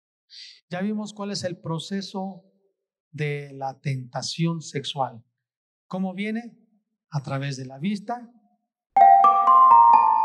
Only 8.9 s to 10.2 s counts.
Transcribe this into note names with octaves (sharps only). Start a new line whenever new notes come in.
G5
F5
D6
C6
A#5
A5